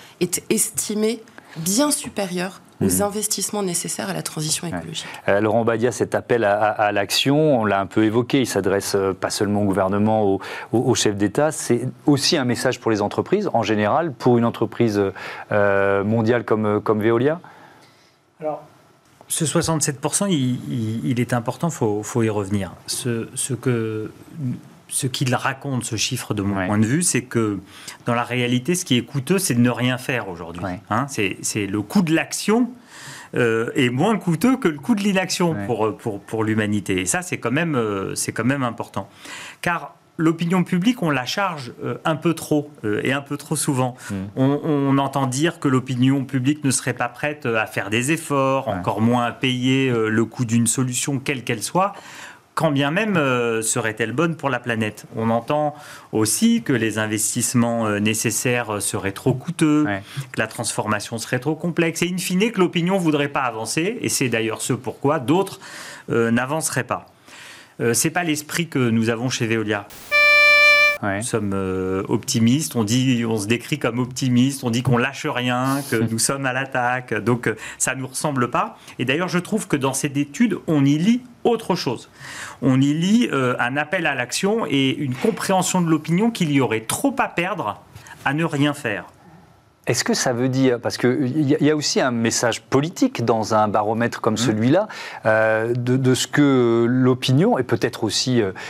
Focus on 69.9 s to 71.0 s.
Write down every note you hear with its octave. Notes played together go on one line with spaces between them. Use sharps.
D5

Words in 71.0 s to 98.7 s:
Nous sommes euh, optimistes. On dit, on se décrit comme optimistes. On dit qu'on lâche rien, que nous sommes à l'attaque. Donc euh, ça nous ressemble pas. Et d'ailleurs, je trouve que dans cette étude, on y lit autre chose. On y lit un appel à l'action et une compréhension de l'opinion qu'il y aurait trop à perdre à ne rien faire. Est-ce que ça veut dire, parce qu'il y, a aussi un message politique dans un baromètre comme mmh. celui-là, euh, de, ce que l'opinion, et peut-être aussi euh,